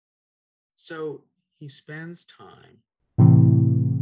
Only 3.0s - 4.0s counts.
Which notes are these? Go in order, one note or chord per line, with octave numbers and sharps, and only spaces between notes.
A2 C3 E3